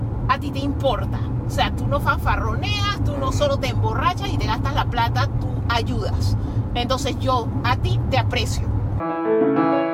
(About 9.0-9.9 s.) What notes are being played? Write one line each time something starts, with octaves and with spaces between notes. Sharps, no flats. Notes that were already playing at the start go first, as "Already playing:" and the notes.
Already playing: E3
E4
A3
C#3
E3
C#5